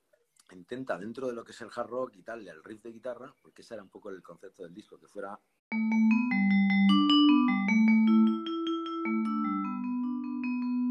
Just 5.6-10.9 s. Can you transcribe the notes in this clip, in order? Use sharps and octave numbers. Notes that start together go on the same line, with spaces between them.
A3
A3
B3
G3
G3
G3
D4 D6
D4
B3
G3
A3
A3
E4
E4
E4
E4
E4
A3
D4 E6
G3
B3
B3
D4
B3
B3
B3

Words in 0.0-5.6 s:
intenta dentro de lo que es el hard rock y tal, del riff de guitarra, porque ese era un poco el concepto del disco, que fuera